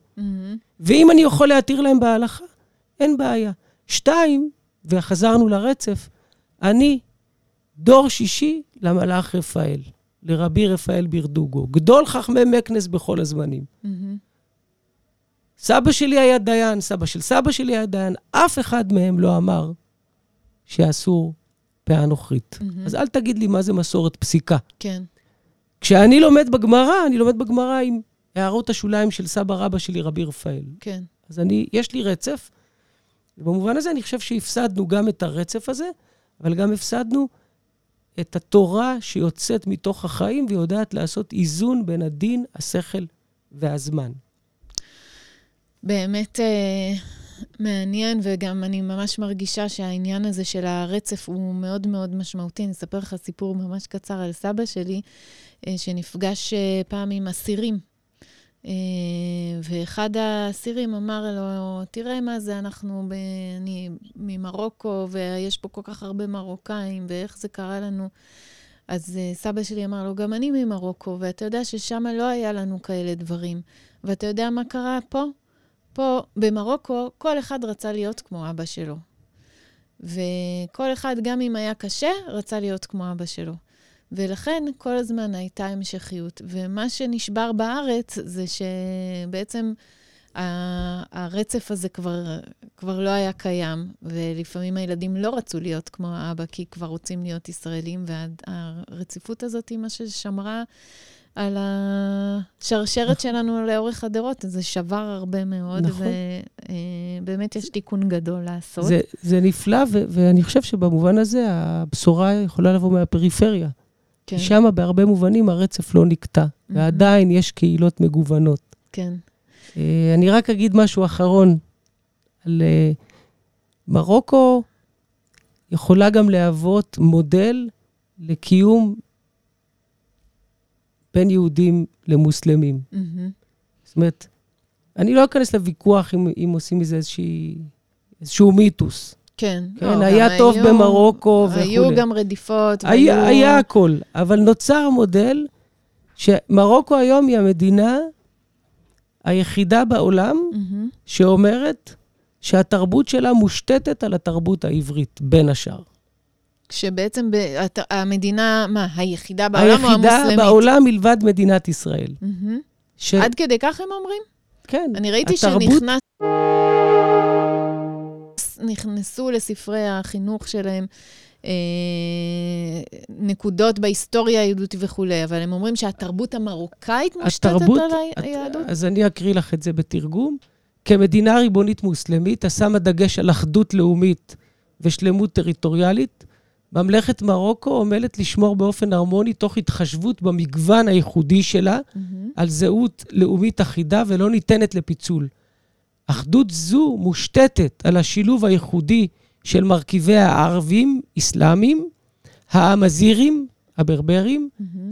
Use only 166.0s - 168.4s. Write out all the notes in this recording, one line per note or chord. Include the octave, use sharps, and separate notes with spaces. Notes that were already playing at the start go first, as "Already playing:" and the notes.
D#3 G#4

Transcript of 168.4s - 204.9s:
שנכנסו לספרי החינוך שלהם אה, נקודות בהיסטוריה היהודית וכולי, אבל הם אומרים שהתרבות המרוקאית מושתתת התרבות, על היהדות? את, אז אני אקריא לך את זה בתרגום. כמדינה ריבונית מוסלמית, השמה דגש על אחדות לאומית ושלמות טריטוריאלית, ממלכת מרוקו עומדת לשמור באופן הרמוני, תוך התחשבות במגוון הייחודי שלה, mm-hmm. על זהות לאומית אחידה ולא ניתנת לפיצול. אחדות זו מושתתת על השילוב הייחודי של מרכיבי הערבים, אסלאמים, האמזירים, הברברים, mm-hmm.